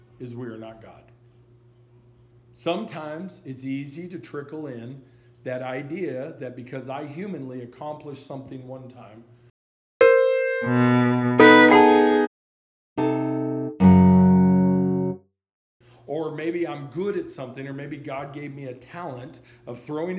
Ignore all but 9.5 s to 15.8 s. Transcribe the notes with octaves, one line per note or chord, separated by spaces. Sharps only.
A#4 C5
B2
B3 D#4 A4 B4
G#4 F#5 A5
C3 D#4 A4
F#2 C#3 F#3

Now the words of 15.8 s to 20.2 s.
or maybe I'm good at something, or maybe God gave me a talent of throwing